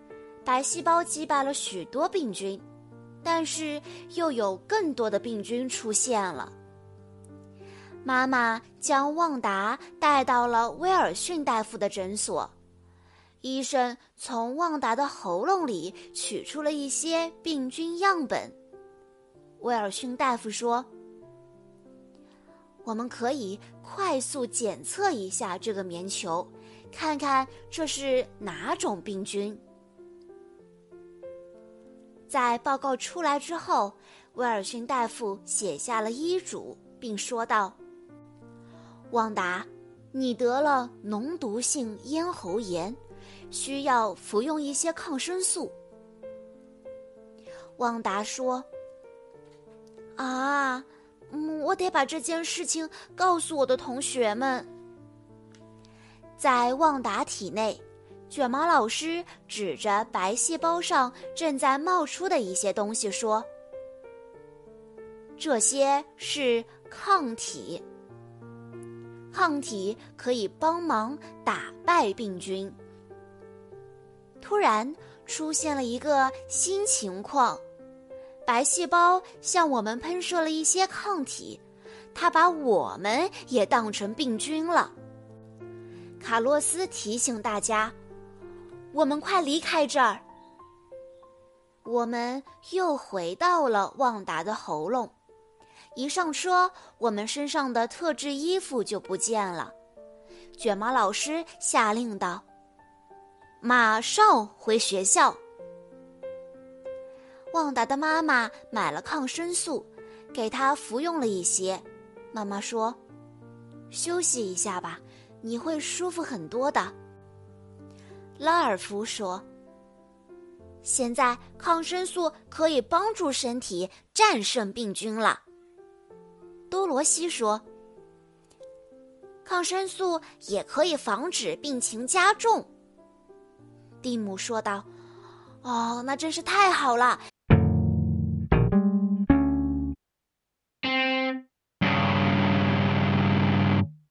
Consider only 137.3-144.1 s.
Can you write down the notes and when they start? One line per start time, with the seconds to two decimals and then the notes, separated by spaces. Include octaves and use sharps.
137.50 F2 A2 D3 D#3
138.51 A#1 B2 D#3
138.72 G3 G#3
139.30 D2 C#4
140.84 C4
141.82 G2 C#3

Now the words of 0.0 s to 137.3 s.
白细胞击败了许多病菌，但是又有更多的病菌出现了。妈妈将旺达带到了威尔逊大夫的诊所，医生从旺达的喉咙里取出了一些病菌样本。威尔逊大夫说。我们可以快速检测一下这个棉球，看看这是哪种病菌。在报告出来之后，威尔逊大夫写下了医嘱，并说道：“旺达，你得了脓毒性咽喉炎，需要服用一些抗生素。”旺达说：“啊。”嗯，我得把这件事情告诉我的同学们。在旺达体内，卷毛老师指着白细胞上正在冒出的一些东西说：“这些是抗体，抗体可以帮忙打败病菌。”突然出现了一个新情况。白细胞向我们喷射了一些抗体，它把我们也当成病菌了。卡洛斯提醒大家：“我们快离开这儿。”我们又回到了旺达的喉咙。一上车，我们身上的特制衣服就不见了。卷毛老师下令道：“马上回学校。”旺达的妈妈买了抗生素，给他服用了一些。妈妈说：“休息一下吧，你会舒服很多的。”拉尔夫说：“现在抗生素可以帮助身体战胜病菌了。”多罗西说：“抗生素也可以防止病情加重。”蒂姆说道。哦，那真是太好了！